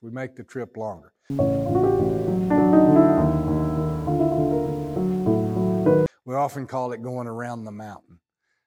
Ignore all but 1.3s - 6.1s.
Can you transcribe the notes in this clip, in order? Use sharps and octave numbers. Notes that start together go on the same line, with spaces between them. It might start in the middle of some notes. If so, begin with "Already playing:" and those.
Already playing: C#3
A1 C#5
A1 F4
F#4
G4
A1
F#3
D4
F#3
D#4
D3
E4
D#2
D#2
D#3
D3 F4
E4
F4
D3
A#4
D3
F#3
A2
F#3
D#3 B4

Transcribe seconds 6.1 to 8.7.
We often call it going around the mountain.